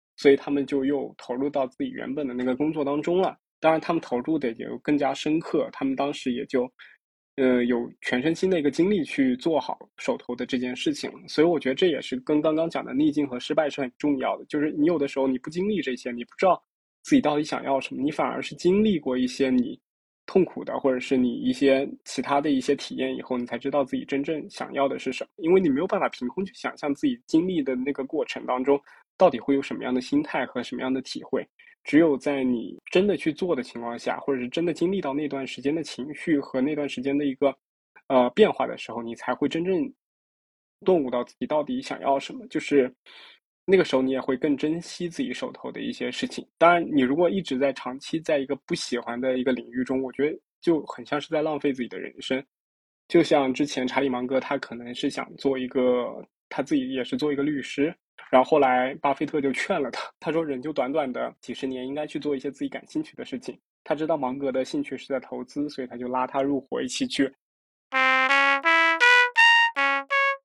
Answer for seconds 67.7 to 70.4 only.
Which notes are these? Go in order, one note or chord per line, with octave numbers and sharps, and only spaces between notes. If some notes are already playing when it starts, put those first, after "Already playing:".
C4
C#4
E4
B4
A#5
C#4
C#5